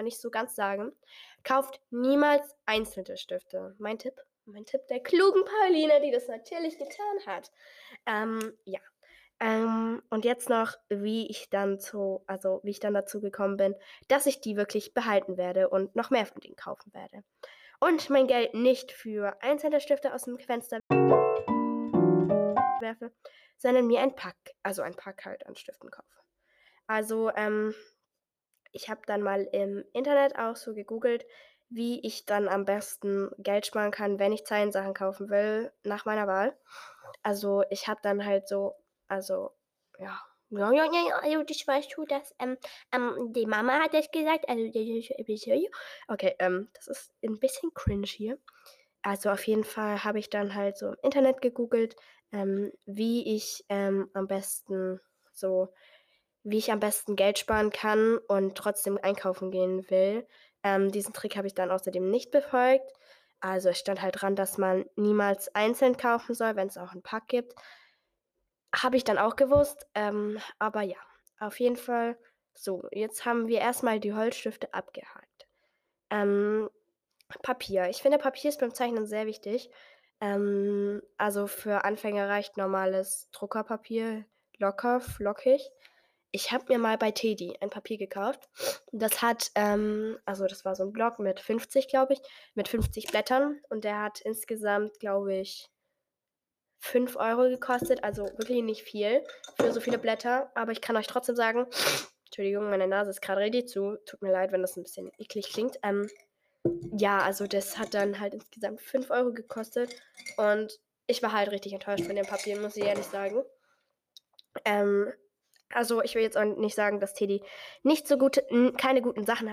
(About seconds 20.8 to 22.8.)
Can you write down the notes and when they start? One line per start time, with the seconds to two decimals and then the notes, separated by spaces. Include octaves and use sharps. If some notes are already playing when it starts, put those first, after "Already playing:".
20.90 C#3 F#4 A#4 E7
21.10 A4 B4 C#5 E5 F#5 C6
21.48 A#3 D4 B5
21.93 E3 F#3 D4 F4
22.29 G#3 D5 D#5
22.56 F#5 G5 C6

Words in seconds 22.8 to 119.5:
werfe, sondern mir ein Pack, also ein Pack halt an Stiften kaufe. Also, ähm, ich habe dann mal im Internet auch so gegoogelt, wie ich dann am besten Geld sparen kann, wenn ich Zeilensachen kaufen will, nach meiner Wahl. Also, ich habe dann halt so, also, ja, ja, ja, ja, also das weißt du, dass ähm, ähm, die Mama hat das gesagt. Also, okay, ähm, das ist ein bisschen cringe hier. Also auf jeden Fall habe ich dann halt so im Internet gegoogelt, ähm, wie ich ähm, am besten so, wie ich am besten Geld sparen kann und trotzdem einkaufen gehen will. Ähm, diesen Trick habe ich dann außerdem nicht befolgt. Also es stand halt dran, dass man niemals einzeln kaufen soll, wenn es auch ein Pack gibt. Habe ich dann auch gewusst. Ähm, aber ja, auf jeden Fall. So, jetzt haben wir erstmal die Holzstifte abgehakt. Ähm, Papier. Ich finde, Papier ist beim Zeichnen sehr wichtig. Ähm, also für Anfänger reicht normales Druckerpapier, locker, flockig. Ich habe mir mal bei Teddy ein Papier gekauft. Das hat, ähm, also das war so ein Block mit 50, glaube ich, mit 50 Blättern. Und der hat insgesamt, glaube ich, 5 Euro gekostet, also wirklich nicht viel für so viele Blätter. Aber ich kann euch trotzdem sagen, Entschuldigung, meine Nase ist gerade richtig zu. Tut mir leid, wenn das ein bisschen eklig klingt. Ähm, ja, also das hat dann halt insgesamt 5 Euro gekostet. Und ich war halt richtig enttäuscht von dem Papier, muss ich ehrlich sagen. Ähm, Also ich will jetzt auch nicht sagen, dass Teddy nicht so gute, keine guten Sachen